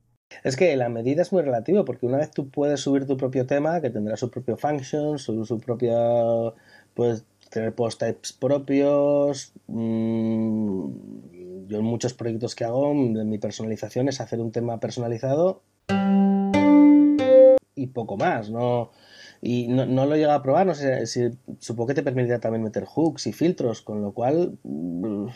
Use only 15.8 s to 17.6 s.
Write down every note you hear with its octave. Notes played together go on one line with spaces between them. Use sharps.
G3
D4
C4